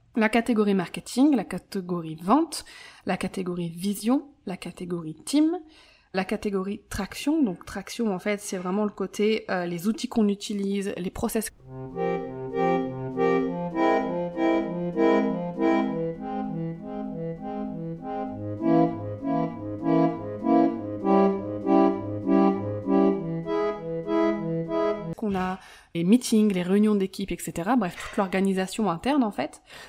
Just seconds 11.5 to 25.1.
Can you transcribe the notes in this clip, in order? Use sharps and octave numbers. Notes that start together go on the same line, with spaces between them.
C3
F3 C4 G4 A#4
C3
F3 C4 G4 A#4
C3
F3 C4 G4 A#4
F3
G#3 C4 E4 A#4
F3
G#3 C4 E4 A#4
F3
G#3 C4 E4 A#4
F3
G#3 C4 E4 A#4
E3
G#3 C4
E3
G#3 C4
E3
G#3 C4
E3
G#3 C4
G#2
E3 A#3 C#4 E4
G#2
E3 A#3 C#4 E4
G#2
E3 A#3 C#4 E4
G#2
E3 A#3 C#4 E4
G#2
G3 C#4 E4 G4
G#2
G3 C#4 E4 G4
G#2
G3 C#4 E4 G4
G#2
G3 C#4 E4 G4
E3
G#3 E4 G#4 E5
E3
G#3 E4 G#4 E5
E3
G#3 E4 G#4 E5
E3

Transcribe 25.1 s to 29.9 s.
qu'on a, les meetings, les réunions d'équipe, etc. Bref, toute l'organisation interne en fait.